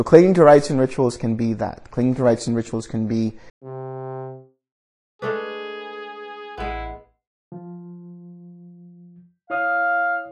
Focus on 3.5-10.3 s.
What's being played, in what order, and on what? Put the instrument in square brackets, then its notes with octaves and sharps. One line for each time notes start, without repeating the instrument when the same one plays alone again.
[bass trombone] C3
[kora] G#3 A3 D4 [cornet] G#4 [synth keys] B4
[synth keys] A1 [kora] G#3 B3 [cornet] E4
[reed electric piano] F3
[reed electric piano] E4 C#5 D#6 [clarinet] F5